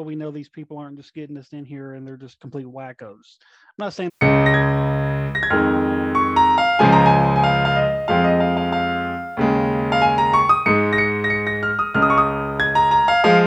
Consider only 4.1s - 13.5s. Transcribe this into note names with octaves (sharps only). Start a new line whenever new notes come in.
C#2 C#3 G#3 C#7
A#6
G#6
A#6
G#6
F2 D#3 G#3 F6
C#6
A#5
F5
C#2 C#3 F3 G#3 G#5
A#5
G#5
G#5
F5
F5
D#5
F2 F3 G#3 F5
D#5
F5
F5
F5
D#2 C#3 G#3
F5
G#5
A#5
C#6
D#6
G#2 G#3 C#7
A#6
C#7
A#6
C#7
A#6
F6
D#6
C#2 C#3 G#3 F6
D#6
C#6
D#6
G#6
A#5
A#5
F5
F3 G#3 F5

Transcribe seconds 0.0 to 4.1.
we know these people aren't just getting us in here and they're just complete wackos? I'm not saying